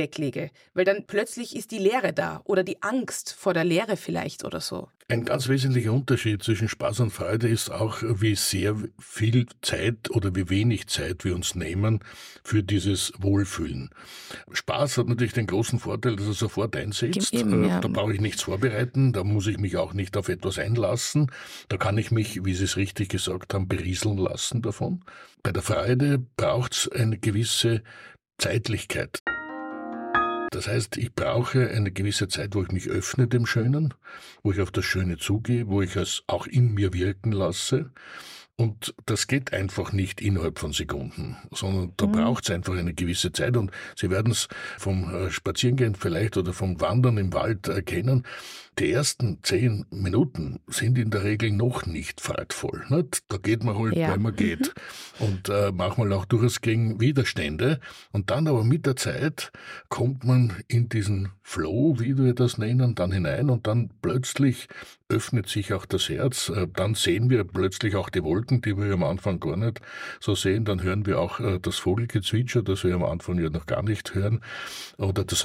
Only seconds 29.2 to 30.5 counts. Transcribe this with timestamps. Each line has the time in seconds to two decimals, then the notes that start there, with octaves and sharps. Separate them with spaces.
29.27 D#4 F6 A#6
29.49 C4
29.71 A#2
29.92 A#2
30.15 D#3 D#6 G#6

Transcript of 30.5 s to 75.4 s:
Das heißt, ich brauche eine gewisse Zeit, wo ich mich öffne dem Schönen, wo ich auf das Schöne zugehe, wo ich es auch in mir wirken lasse. Und das geht einfach nicht innerhalb von Sekunden, sondern da mhm. braucht es einfach eine gewisse Zeit. Und Sie werden es vom äh, Spazierengehen vielleicht oder vom Wandern im Wald erkennen. Die ersten zehn Minuten sind in der Regel noch nicht freudvoll. Nicht? Da geht man halt, ja. weil man geht. Und äh, manchmal auch durchaus gegen Widerstände. Und dann aber mit der Zeit kommt man in diesen Flow, wie wir das nennen, dann hinein und dann plötzlich öffnet sich auch das Herz. Äh, dann sehen wir plötzlich auch die Wolken, die wir am Anfang gar nicht so sehen. Dann hören wir auch äh, das Vogelgezwitscher, das wir am Anfang ja noch gar nicht hören. Oder das